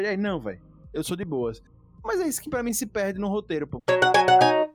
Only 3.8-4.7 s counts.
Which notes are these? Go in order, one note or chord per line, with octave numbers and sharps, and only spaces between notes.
F#3 C#5
F#5
F#3 G#5
F#5
D#4 G#5